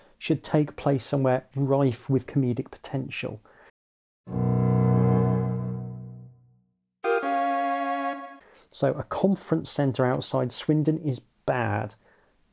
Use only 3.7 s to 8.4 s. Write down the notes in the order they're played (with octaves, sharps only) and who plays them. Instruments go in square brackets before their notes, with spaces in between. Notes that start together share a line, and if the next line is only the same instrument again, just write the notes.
[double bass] B1 F#2
[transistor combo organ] F4 G4 D#6 [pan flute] A#4
[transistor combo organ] C#4 [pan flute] F5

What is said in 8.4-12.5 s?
So, a conference centre outside Swindon is bad.